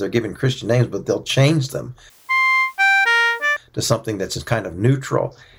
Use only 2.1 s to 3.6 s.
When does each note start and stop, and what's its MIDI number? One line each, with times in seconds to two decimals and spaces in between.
2.30 2.66 84
2.79 3.02 79
3.06 3.33 70
3.42 3.54 74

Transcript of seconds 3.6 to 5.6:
to something that's kind of neutral,